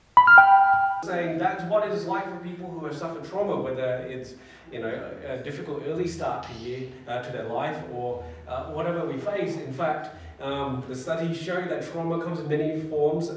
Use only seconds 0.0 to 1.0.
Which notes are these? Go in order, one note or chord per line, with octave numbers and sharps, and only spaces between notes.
B5
F6
G5